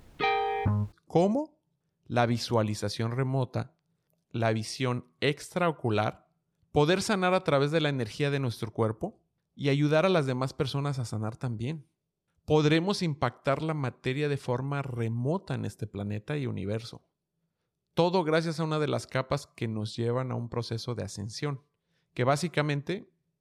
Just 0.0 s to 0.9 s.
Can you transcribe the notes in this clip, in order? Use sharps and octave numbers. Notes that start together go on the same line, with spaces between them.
G#4 A#4 G5
G#2 G#3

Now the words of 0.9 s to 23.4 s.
como la visualización remota la visión extraocular, poder sanar a través de la energía de nuestro cuerpo y ayudar a las demás personas a sanar también. Podremos impactar la materia de forma remota en este planeta y universo. Todo gracias a una de las capas que nos llevan a un proceso de ascensión, que básicamente